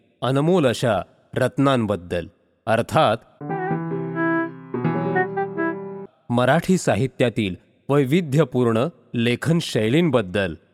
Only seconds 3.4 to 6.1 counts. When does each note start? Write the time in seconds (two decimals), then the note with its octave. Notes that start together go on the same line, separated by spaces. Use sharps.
3.41 D3
3.49 E3 G4
3.58 F#4
3.67 G4
3.71 E3
3.91 C3
4.12 E4
4.74 B2
4.84 E3
4.95 F#3
5.04 G3
5.15 F#4
5.36 G4
5.57 G3 E4